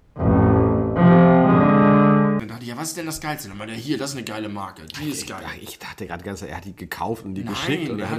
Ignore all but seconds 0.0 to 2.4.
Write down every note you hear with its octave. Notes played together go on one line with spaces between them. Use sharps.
A1 F2
C3 F3
D3 G#3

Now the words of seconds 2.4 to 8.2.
Dann dachte ich, ja, was ist denn das Geilste? Dann meinte er, hier, das ist eine geile Marke, die ist geil. Ich dachte gerade ganz, er hat die gekauft und die Nein, geschickt und dann hat